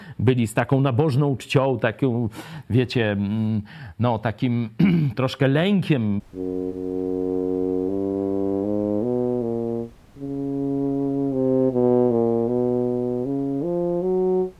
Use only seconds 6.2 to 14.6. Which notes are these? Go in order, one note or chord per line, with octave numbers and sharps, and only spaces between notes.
F#2
F#2
G2
G#2
B2
A#2
C#3
C3
B2
A#2
B2
C#3
F3
F#3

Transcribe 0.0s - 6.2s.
byli z taką nabożną czcią, taką, wiecie, mm, no takim troszkę lękiem